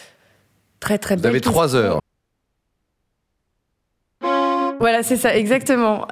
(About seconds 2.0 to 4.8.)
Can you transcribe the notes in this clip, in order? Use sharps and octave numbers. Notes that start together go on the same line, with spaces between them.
C#4 F4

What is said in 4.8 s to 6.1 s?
Voilà, c'est ça, exactement.